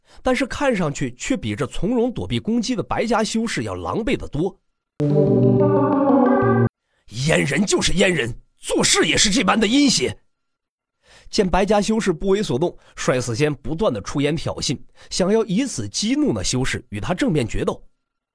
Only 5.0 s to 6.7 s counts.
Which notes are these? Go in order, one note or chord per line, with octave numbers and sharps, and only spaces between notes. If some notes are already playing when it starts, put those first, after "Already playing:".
Already playing: D3
G3
B2
G3
D4
C#4
C#4
B3
G4
A#2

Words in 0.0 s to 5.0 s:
但是看上去却比这从容躲避攻击的白家修士要狼狈得多。